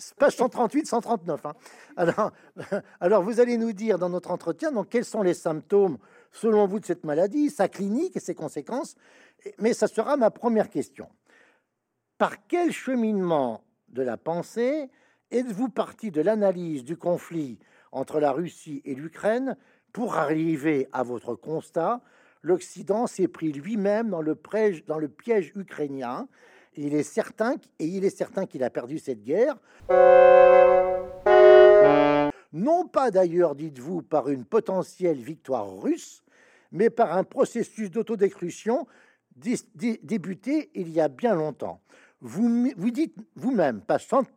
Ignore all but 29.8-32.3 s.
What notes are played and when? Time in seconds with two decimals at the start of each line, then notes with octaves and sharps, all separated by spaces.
29.90 F#3 C5
31.26 G#3 F#4
31.81 D3